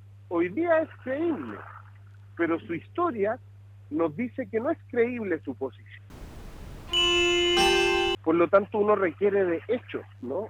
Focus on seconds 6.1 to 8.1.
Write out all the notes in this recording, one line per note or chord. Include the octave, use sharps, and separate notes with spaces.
F4 E7 F#7
G4 G5 A5